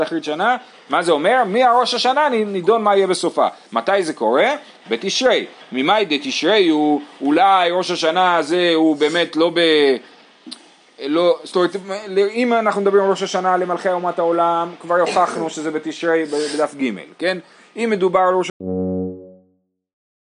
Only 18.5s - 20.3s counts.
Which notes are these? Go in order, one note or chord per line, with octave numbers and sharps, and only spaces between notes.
F#2